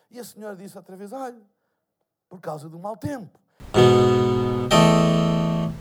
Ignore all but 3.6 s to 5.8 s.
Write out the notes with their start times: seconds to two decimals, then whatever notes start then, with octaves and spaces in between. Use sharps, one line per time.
3.75 G#2 B2 B3
4.71 E2 A3 A4 D#5 G5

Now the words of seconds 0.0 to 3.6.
E a senhora disse outra vez, olha, por causa do mau tempo.